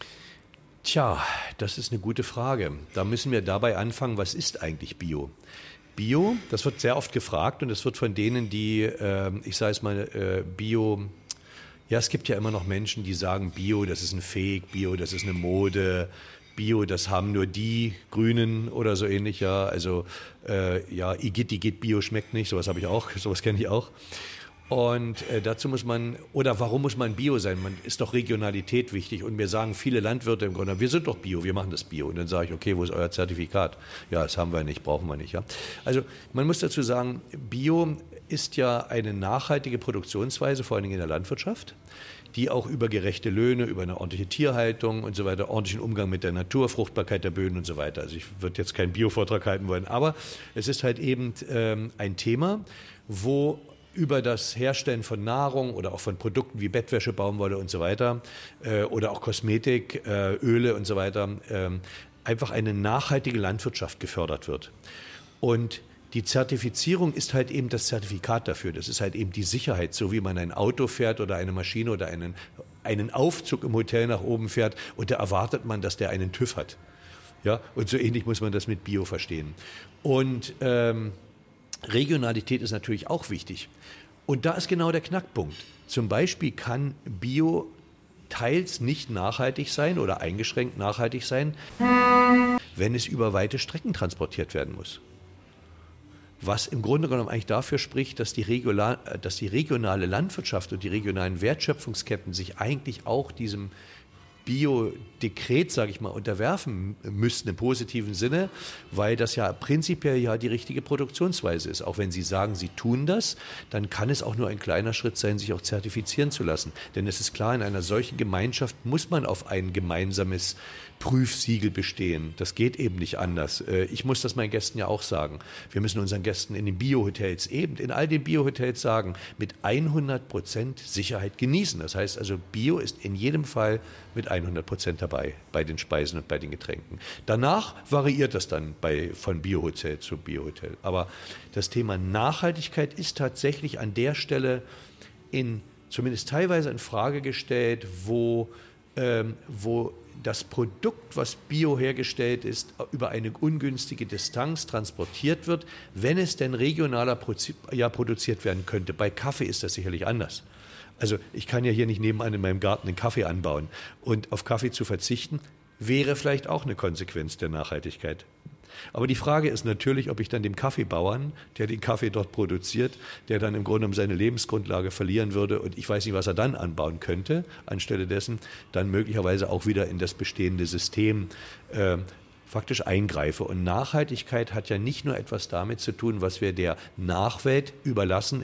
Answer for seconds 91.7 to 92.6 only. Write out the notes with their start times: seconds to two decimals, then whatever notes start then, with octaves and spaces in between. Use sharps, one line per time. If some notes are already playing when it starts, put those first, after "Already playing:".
91.82 B3